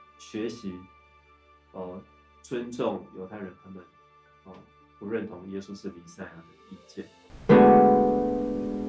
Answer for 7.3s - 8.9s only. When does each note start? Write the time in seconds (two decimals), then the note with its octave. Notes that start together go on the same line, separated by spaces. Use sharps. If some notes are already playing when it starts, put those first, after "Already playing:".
7.49 G#3 A3 B3 D4 F#4